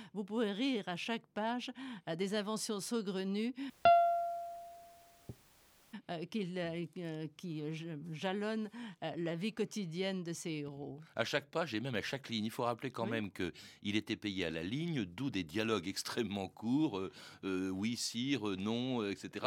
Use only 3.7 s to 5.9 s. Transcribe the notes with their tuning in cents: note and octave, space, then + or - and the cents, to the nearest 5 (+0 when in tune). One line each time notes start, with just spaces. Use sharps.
F5 -30